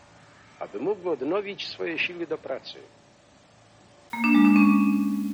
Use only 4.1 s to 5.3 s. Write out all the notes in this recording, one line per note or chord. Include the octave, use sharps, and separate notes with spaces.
A#3
D4
G#3
D4
C#4